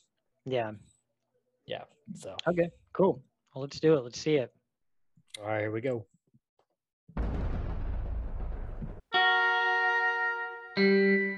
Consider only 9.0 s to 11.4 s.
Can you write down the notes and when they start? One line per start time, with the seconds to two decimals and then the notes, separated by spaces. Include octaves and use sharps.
9.14 F#4 A#4
10.77 G3 B5